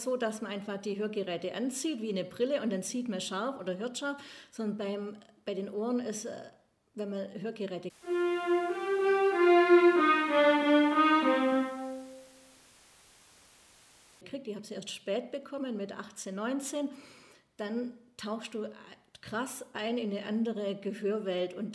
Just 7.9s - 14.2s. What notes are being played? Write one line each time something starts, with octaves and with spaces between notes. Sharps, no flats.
F4
G4
G4
F4
D#4
D4
D4
D#4
C4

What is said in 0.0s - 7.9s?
so, dass man einfach die Hörgeräte anzieht wie eine Brille und dann sieht man scharf oder hört scharf, sondern beim, bei den Ohren ist, äh, wenn man Hörgeräte